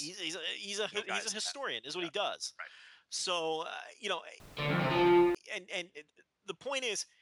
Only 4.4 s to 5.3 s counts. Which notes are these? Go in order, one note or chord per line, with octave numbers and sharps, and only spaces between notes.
D3
F2
C3
F3